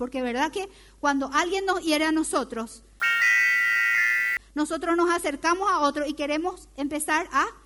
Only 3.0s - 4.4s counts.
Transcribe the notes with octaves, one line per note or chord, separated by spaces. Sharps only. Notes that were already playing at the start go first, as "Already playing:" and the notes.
F6 G6 A#6 C#7 E7 F7
A#6 B6 D#7
A6 C7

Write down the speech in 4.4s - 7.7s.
nosotros nos acercamos a otro y queremos empezar a